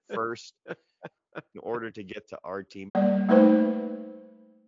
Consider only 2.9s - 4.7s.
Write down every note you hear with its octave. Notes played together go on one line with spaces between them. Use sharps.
G3 A#3 D5
A3 A#3 D#4 B4 C5 G5